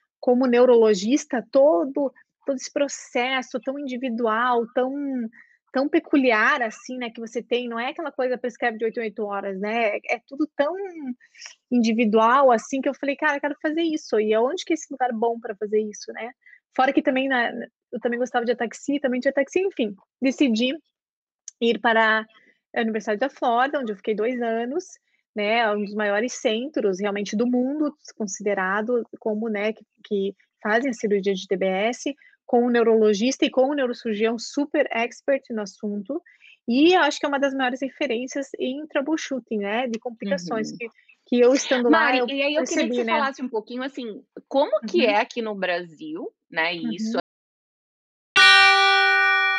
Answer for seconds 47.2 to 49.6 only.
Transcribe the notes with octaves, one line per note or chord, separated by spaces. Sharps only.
G4 F#6 A#6 D7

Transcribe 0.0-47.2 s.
como neurologista todo, todo esse processo tão individual, tão tão peculiar assim, né, que você tem, não é aquela coisa prescreve de 8 em 8 horas, né, é, é tudo tão individual assim, que eu falei, cara, eu quero fazer isso, e aonde que é esse lugar bom para fazer isso, né, fora que também, na, eu também gostava de ataxi, também de ataxi, enfim, decidi ir para a Universidade da Flórida, onde eu fiquei dois anos, né, um dos maiores centros realmente do mundo, considerado como, né, que, que fazem a cirurgia de TBS, com um neurologista e com um neurocirurgião super expert no assunto, e acho que é uma das maiores referências em troubleshooting, né, de complicações uhum. que, que eu estando Mari, lá, eu e aí eu percebi, queria que você né? falasse um pouquinho, assim, como uhum. que é aqui no Brasil, né, isso, uhum.